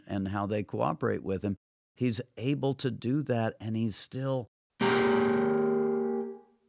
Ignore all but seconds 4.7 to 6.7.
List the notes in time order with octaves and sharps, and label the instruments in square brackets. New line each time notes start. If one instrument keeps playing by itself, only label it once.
[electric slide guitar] A#3 G4 G#4 A#5